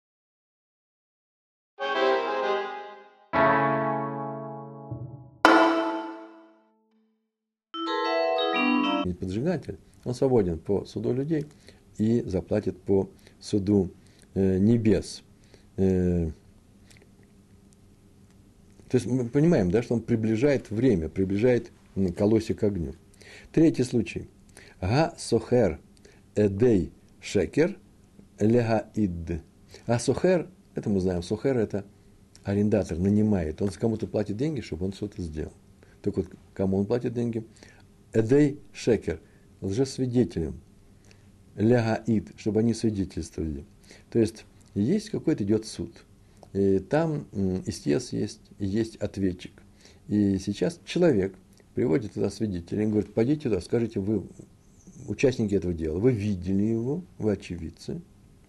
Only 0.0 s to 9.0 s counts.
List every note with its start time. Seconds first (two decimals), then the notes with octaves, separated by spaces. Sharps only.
1.81 G#4 C#5 G5
1.95 C4 E4 G4
2.11 A#4
2.27 C4 G#4
2.42 G#3 G4 G#4
3.33 C#3 A3 C#4 E4
5.45 A3 E4 A4
7.74 E4
7.86 G#4 A#4 B4 A5 C6
8.05 B4 E5 F#5
8.36 E4 G#4 D#6
8.53 G3 B3 D4 C#6
8.83 C#4 E4 D5 F5 A#5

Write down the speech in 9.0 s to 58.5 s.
не поджигатель, он свободен по суду людей и заплатит по суду э, небес. Э, то есть мы понимаем, да, что он приближает время, приближает колосик к огню. Третий случай. Га сохер эдей шекер лега ид. А сохер, это мы знаем, сохер это арендатор, нанимает. Он кому-то платит деньги, чтобы он что-то сделал. Так вот, кому он платит деньги? Эдей шекер, лжесвидетелем. Ляга ид, чтобы они свидетельствовали. То есть, есть какой-то идет суд. И там истец есть, есть ответчик. И сейчас человек приводит туда свидетеля и говорит, пойдите туда, скажите, вы участники этого дела, вы видели его, вы очевидцы,